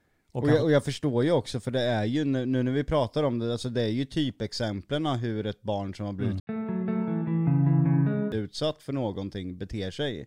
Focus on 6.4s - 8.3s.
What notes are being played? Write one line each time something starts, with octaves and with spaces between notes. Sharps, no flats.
A3
F#3
A3
E3
E3
C#3
E3
C#3
G#3